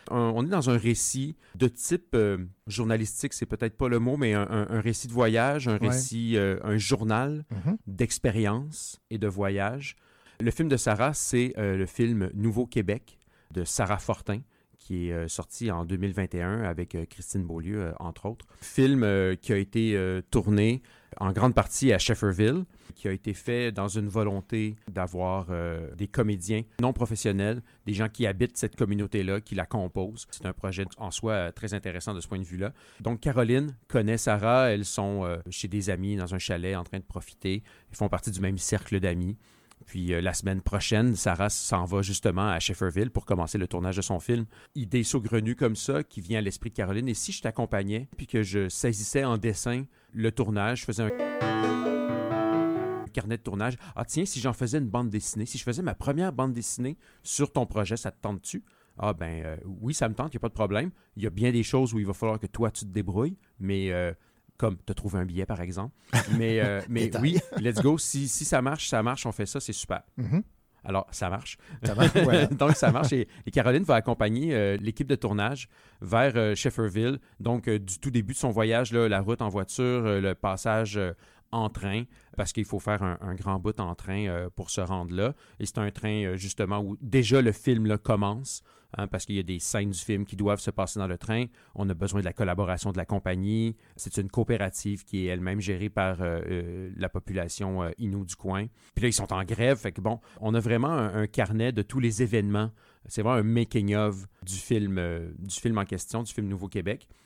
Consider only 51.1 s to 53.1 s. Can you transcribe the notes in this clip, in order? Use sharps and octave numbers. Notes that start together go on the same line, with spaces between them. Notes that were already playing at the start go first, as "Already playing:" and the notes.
Already playing: B3
D4
A2
B3
E4
B3 D4
A2
A2 E4
E3
A2 F#4